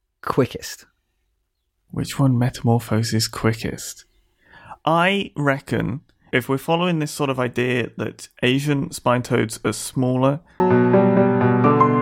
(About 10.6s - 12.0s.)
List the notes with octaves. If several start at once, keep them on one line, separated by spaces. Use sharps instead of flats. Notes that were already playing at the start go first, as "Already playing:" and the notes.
Already playing: F#3 A5
B2
G3
G3
B2
D3 D6
C6